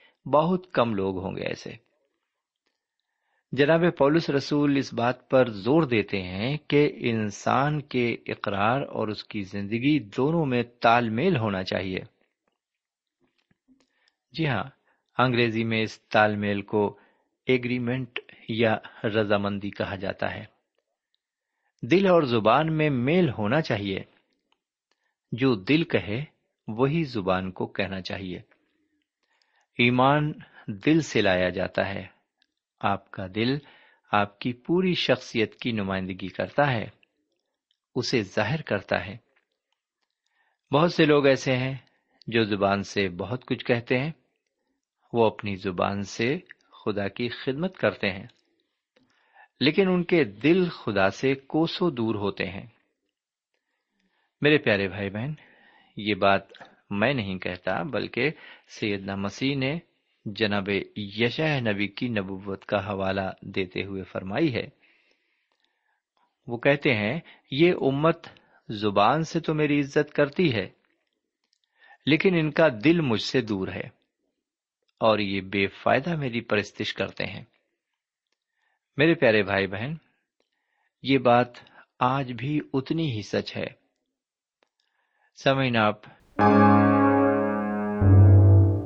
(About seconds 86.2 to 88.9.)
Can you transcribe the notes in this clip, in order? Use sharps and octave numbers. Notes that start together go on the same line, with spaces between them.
G#2 C#4 G#5 D6
A1 G2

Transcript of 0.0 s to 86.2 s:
بہت کم لوگ ہوں گے ایسے۔ جناب پولس رسول اس بات پر زور دیتے ہیں کہ انسان کے اقرار اور اس کی زندگی دونوں میں تال میل ہونا چاہیے۔ جی ہاں انگریزی میں اس تال میل کو ایگریمنٹ یا رضامندی کہا جاتا ہے۔ دل اور زبان میں میل ہونا چاہیے۔ جو دل کہے، وہی زبان کو کہنا چاہیے۔ ایمان دل سے لایا جاتا ہے۔ آپ کا دل آپ کی پوری شخصیت کی نمائندگی کرتا ہے، اسے ظاہر کرتا ہے۔ بہت سے لوگ ایسے ہیں جو زبان سے بہت کچھ کہتے ہیں، وہ اپنی زبان سے خدا کی خدمت کرتے ہیں۔ لیکن ان کے دل خدا سے کوسوں دور ہوتے ہیں۔ میرے پیارے بھائی بہن، یہ بات میں نہیں کہتا، بلکہ سیدنا مسیح نے جناب یشہ نبی کی نبوت کا حوالہ دیتے ہوئے فرمائی ہے۔ وہ کہتے ہیں، یہ امت زبان سے تو میری عزت کرتی ہے، لیکن ان کا دل مجھ سے دور ہے اور یہ بے فائدہ میری پرستش کرتے ہیں۔ میرے پیارے بھائی بہن، یہ بات آج بھی اتنی ہی سچ ہے۔ سمعین آپ